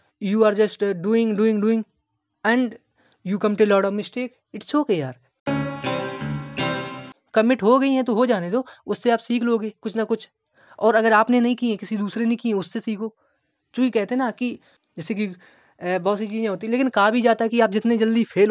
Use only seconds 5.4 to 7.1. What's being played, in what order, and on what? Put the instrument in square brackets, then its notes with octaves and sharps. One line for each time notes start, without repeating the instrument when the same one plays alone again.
[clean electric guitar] D2 [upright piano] C#4
[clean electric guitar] C3 E3 G3 C4
D2
C3 E3 G3 C4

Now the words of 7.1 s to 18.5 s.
कमिट हो गई हैं तो हो जाने दो। उससे आप सीख लोगे कुछ ना कुछ। और अगर आपने नहीं किए किसी दूसरे ने किए उससे सीखो। चूँकि कहते हैं ना कि जैसे कि बहुत सी चीज़ें होती हैं। लेकिन कहा भी जाता है कि आप जितने जल्दी फेल